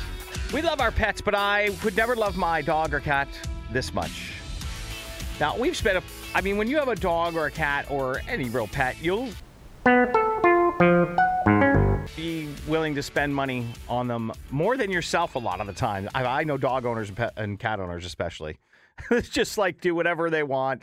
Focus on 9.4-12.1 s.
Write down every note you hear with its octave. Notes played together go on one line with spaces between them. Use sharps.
B3
A4
F4
F3
F#5
G#2
C#4
G1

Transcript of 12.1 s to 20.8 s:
be willing to spend money on them more than yourself a lot of the time. I, I know dog owners and, pet, and cat owners especially. it's just like do whatever they want.